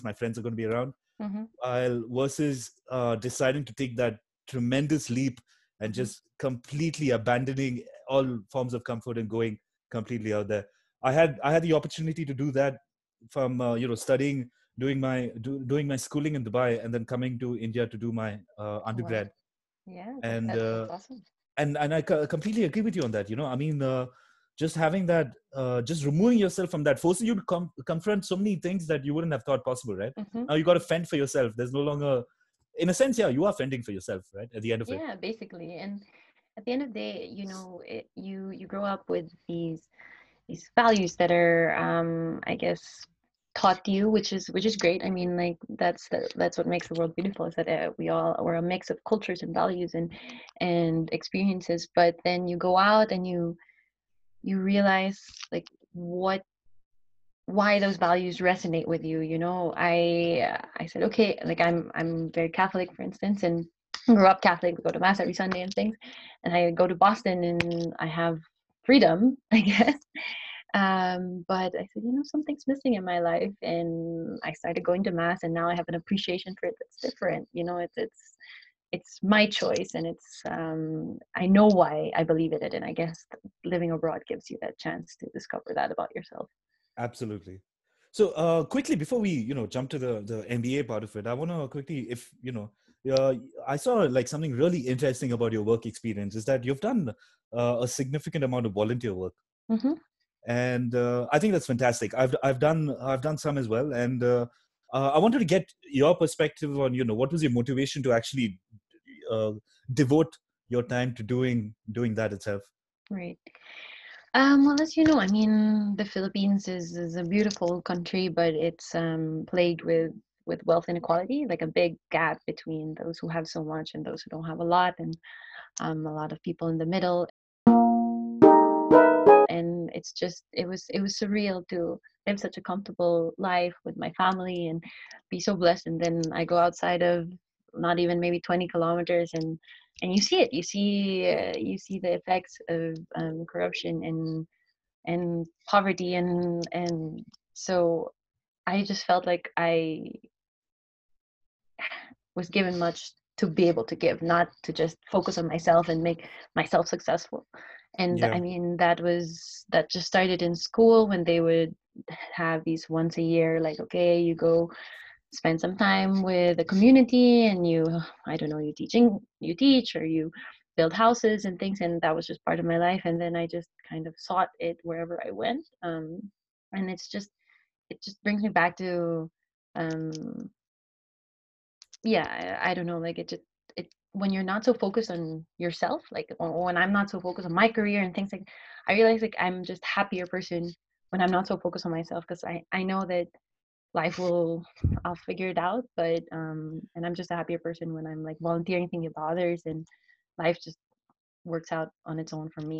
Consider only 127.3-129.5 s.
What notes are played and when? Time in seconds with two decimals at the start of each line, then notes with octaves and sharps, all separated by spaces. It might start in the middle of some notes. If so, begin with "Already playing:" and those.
127.67 A#3
128.42 D#4 G4 A4
128.91 D#4 A#4 B4 E5
129.27 G#4 C#5 G#5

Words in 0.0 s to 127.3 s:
My friends are going to be around. Mm-hmm. While versus uh, deciding to take that tremendous leap and mm-hmm. just completely abandoning all forms of comfort and going completely out there. I had I had the opportunity to do that from uh, you know studying doing my do, doing my schooling in Dubai and then coming to India to do my uh, undergrad. Wow. Yeah, and uh, awesome. and and I completely agree with you on that. You know, I mean, uh, just having that, uh, just removing yourself from that, forcing you to com- confront so many things that you wouldn't have thought possible. Right mm-hmm. now, you got to fend for yourself. There's no longer, in a sense, yeah, you are fending for yourself, right? At the end of yeah, it. Yeah, basically, and at the end of the day, you know, it, you you grow up with these these values that are um, i guess taught to you which is which is great. I mean like that's the, that's what makes the world beautiful is that uh, we all we're a mix of cultures and values and and experiences. But then you go out and you you realize like what why those values resonate with you you know? I i said okay like i'm i'm very catholic for instance and grew up catholic. Go to mass every sunday and things. And i go to boston and i have freedom, I guess. Um, but I said, you know, something's missing in my life, and I started going to mass, and now I have an appreciation for it that's different. You know, it's it's it's my choice, and it's um, I know why I believe in it, and I guess living abroad gives you that chance to discover that about yourself. Absolutely. So uh, quickly before we you know jump to the the MBA part of it, I want to quickly if you know uh, I saw like something really interesting about your work experience is that you've done uh, a significant amount of volunteer work, mm-hmm. and uh, I think that's fantastic. I've I've done I've done some as well, and uh, uh, I wanted to get your perspective on you know what was your motivation to actually uh, devote your time to doing doing that itself. Right. Um, well, as you know, I mean, the Philippines is, is a beautiful country, but it's um, plagued with with wealth inequality, like a big gap between those who have so much and those who don't have a lot, and um, a lot of people in the middle.